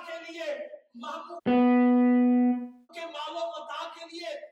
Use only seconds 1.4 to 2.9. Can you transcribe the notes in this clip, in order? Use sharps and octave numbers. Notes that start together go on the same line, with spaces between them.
B3